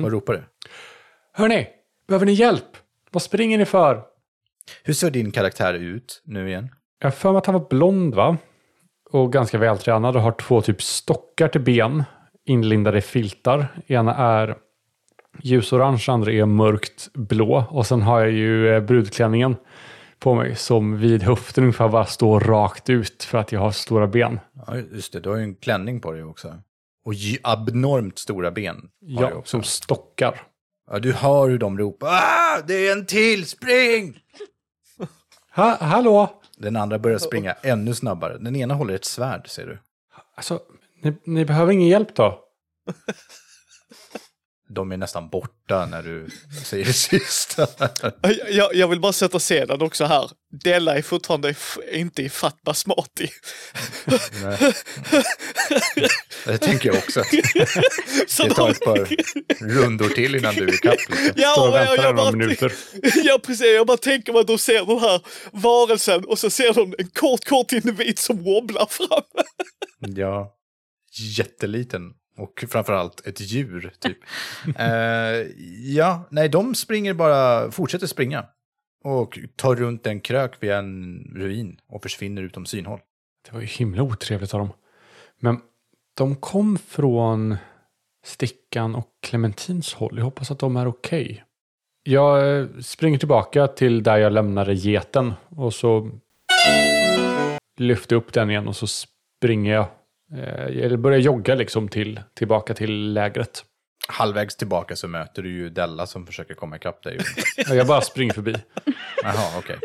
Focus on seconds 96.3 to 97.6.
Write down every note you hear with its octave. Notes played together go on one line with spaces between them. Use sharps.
F#5
F5
D2 E5
D2
F#3
B3
D3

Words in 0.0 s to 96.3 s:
Vad ropar du? Hörni, behöver ni hjälp? Vad springer ni för? Hur ser din karaktär ut nu igen? Jag har för mig att han var blond va? Och ganska vältränad och har två typ stockar till ben. Inlindade i filtar. Ena är ljusorange, andra är mörkt blå. Och sen har jag ju eh, brudklänningen på mig som vid höften ungefär bara står rakt ut för att jag har stora ben. Ja, just det. Du har ju en klänning på dig också. Och abnormt stora ben. Ja, som stockar. Ja, du hör hur de ropar. Ah, det är en till, spring! Ha, hallå? Den andra börjar springa ännu snabbare. Den ena håller ett svärd, ser du. Alltså, ni, ni behöver ingen hjälp då? De är nästan borta när du säger det sista. Jag, jag, jag vill bara sätta scenen också här. Della är fortfarande inte i fatt basmati. Nej. Det tänker jag också. Så Det tar ett par rundor till innan du är ikapp. Liksom. Står Ja, och och jag, väntar jag, några bara, minuter. ja, precis. Jag bara tänker mig att de ser den här varelsen och så ser de en kort, kort individ som wobblar fram. Ja, jätteliten. Och framförallt ett djur, typ. Eh, ja, nej, de springer bara, fortsätter springa. Och tar runt en krök vid en ruin och försvinner utom synhåll. Det var ju himla otrevligt av dem. Men de kom från Stickan och Clementins håll. Jag hoppas att de är okej. Jag eh, springer tillbaka till där jag lämnade geten och så